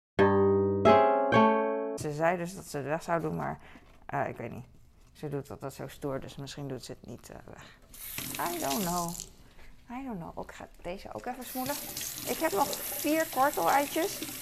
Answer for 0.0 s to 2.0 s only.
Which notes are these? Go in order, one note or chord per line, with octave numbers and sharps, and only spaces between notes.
G2 D#4
C4 C#4 G#4 E5
A3 C#5 G5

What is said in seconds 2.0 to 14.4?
ze zei dus dat ze het weg zou doen, maar uh, ik weet niet. Ze doet dat, dat zo stoer, dus misschien doet ze het niet uh, weg. I don't know. I don't know. Ik ga deze ook even smoelen. Ik heb nog vier kwartel-eitjes.